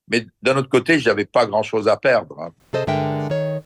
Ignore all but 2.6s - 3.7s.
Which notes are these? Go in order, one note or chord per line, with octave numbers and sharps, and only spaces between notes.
C3 G#4 A4 C5 D#5
G2 D3 G#3 A#4 E5 G5
D#3 C#5